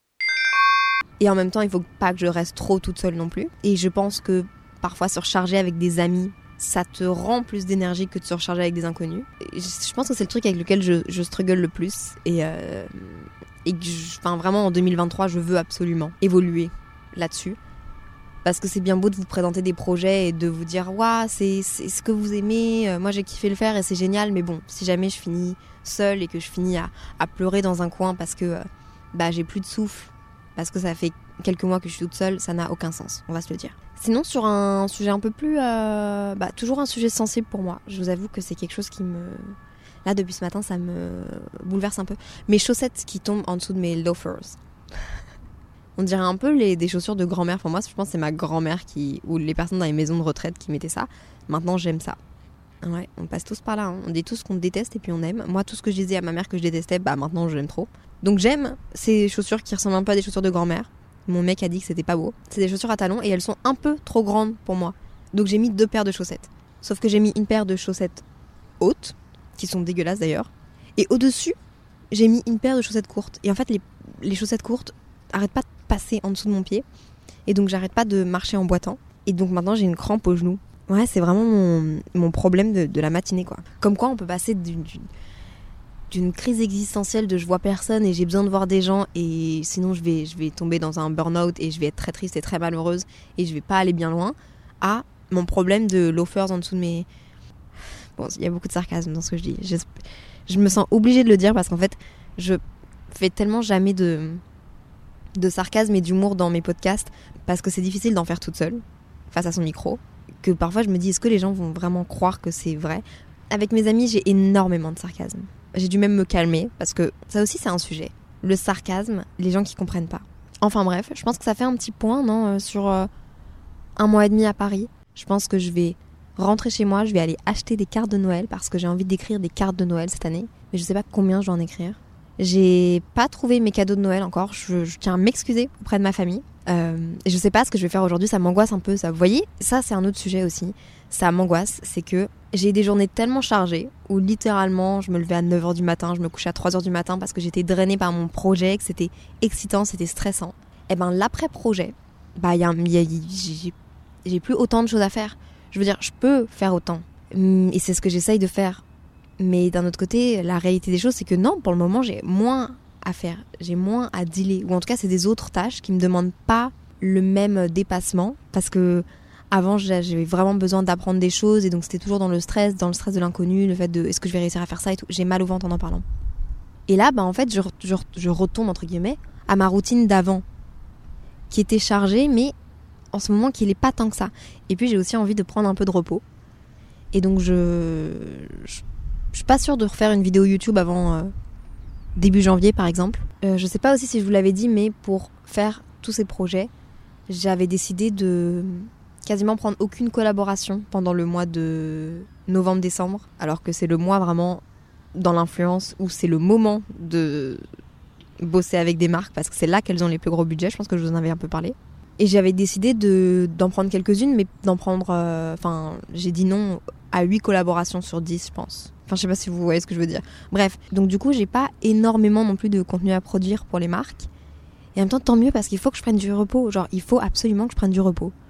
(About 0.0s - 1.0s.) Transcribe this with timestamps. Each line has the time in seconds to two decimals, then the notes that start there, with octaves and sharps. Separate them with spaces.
0.21 C7
0.29 G6
0.37 D7
0.45 G6
0.53 C#6